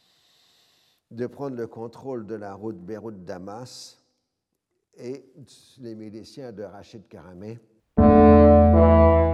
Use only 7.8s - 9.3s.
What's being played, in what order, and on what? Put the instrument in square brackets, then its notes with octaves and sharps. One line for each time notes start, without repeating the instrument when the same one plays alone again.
[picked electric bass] E2 A3 [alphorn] D3
[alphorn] E3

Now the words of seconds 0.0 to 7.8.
de prendre le contrôle de la route Beyrouth-Damas et les miliciens de Rachid Karamé